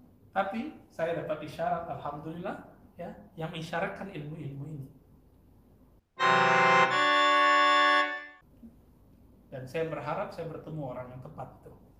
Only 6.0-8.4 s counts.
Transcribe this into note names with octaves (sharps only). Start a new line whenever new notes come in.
C3 E3 F#3 C5 C6 A#6
D4 F#4 C#5 A6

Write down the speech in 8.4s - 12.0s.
Dan saya berharap saya bertemu orang yang tepat itu.